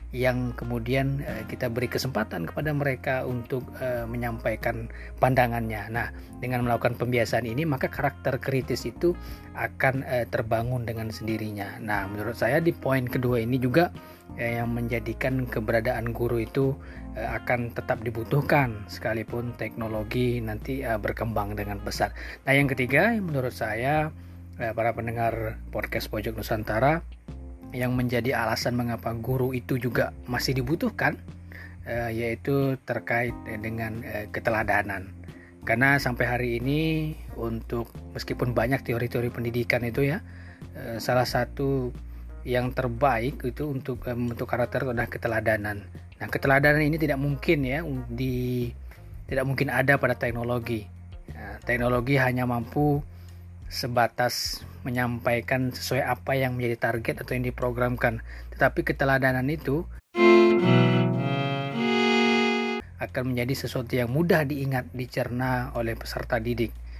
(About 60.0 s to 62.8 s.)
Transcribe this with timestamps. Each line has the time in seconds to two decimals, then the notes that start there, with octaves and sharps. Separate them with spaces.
60.17 A3 C4 F4
60.60 B2 E3 F#3
61.16 C#3
61.76 A#3 F#4 G#4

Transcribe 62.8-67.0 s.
akan menjadi sesuatu yang mudah diingat, dicerna oleh peserta didik.